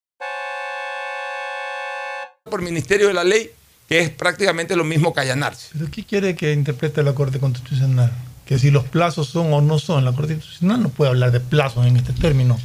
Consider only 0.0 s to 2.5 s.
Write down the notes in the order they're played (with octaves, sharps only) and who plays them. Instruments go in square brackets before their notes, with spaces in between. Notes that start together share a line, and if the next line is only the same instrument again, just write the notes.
[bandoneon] C5 C#5 F#5 G#5 A5